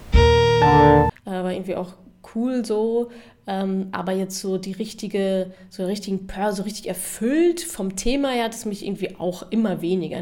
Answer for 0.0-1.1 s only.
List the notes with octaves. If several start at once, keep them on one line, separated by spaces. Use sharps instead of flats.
D#2 A#2 A#4
D3 A5